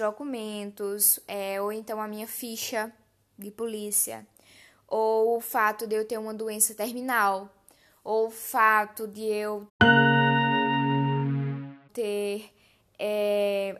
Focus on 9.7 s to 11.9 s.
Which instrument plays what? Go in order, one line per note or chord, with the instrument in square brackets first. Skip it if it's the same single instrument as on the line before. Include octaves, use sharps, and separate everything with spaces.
[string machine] C#3 [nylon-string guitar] A#3 [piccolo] A#5 [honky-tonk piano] F#6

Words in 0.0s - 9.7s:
documentos, é, ou então a minha ficha de polícia, ou o fato de eu ter uma doença terminal, ou o fato de eu